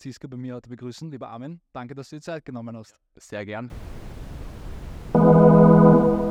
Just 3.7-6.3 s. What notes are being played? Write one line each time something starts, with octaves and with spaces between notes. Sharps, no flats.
E3 G#3 B3